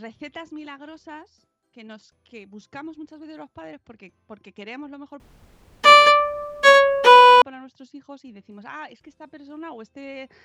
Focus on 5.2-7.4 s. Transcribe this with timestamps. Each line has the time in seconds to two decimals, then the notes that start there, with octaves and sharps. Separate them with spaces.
5.84 D5
6.64 C#5
7.04 B4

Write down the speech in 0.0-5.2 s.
recetas milagrosas que nos que buscamos muchas veces los padres porque porque queremos lo mejor